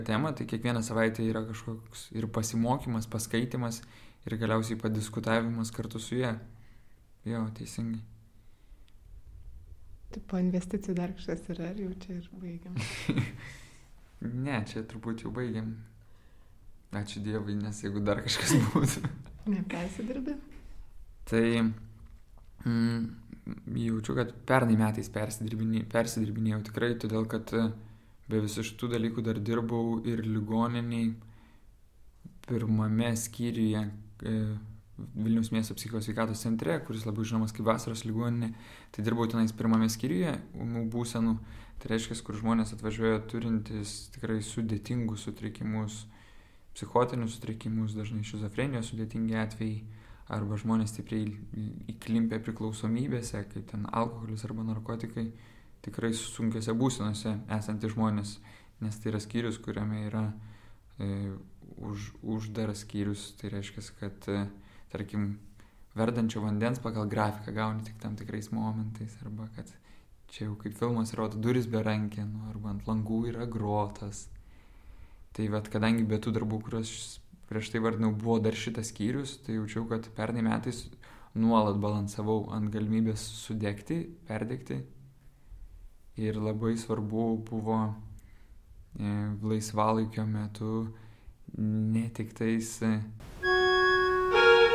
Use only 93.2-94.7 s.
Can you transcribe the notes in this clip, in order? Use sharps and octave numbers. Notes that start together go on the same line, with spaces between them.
F#4 G#6
A#4 G#5